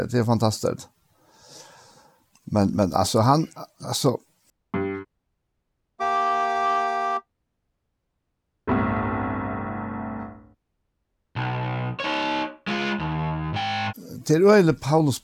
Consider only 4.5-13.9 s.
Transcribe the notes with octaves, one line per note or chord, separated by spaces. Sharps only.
G2
A#3 G4 D6
G1 C2 A2
B1
D#4 C#5
G#3 F4
D#2
G#2 G5